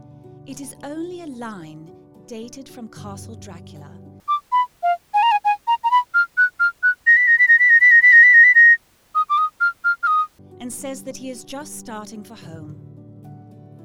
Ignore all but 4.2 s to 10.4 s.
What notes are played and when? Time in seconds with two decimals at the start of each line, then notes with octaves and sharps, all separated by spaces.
4.28 D6
4.52 B5
4.83 F5
5.14 G#5
5.23 A#5
5.32 G#5
5.45 G#5
5.67 A#5
5.84 A#5
5.91 B5
6.14 F6
6.37 F#6
6.60 F6
6.83 F#6
7.07 A#6
7.17 B6
7.27 A#6
7.39 B6
7.48 A#6
7.59 B6
7.70 A#6
7.81 B6
7.91 A#6
8.02 B6
8.12 A#6
8.23 B6
8.34 A#6
8.44 B6
8.55 A#6
9.15 D#6
9.30 D6
9.38 D#6
9.61 F6
9.84 F6
10.03 F6
10.07 D#6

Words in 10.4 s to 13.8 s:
and says that he is just starting for home.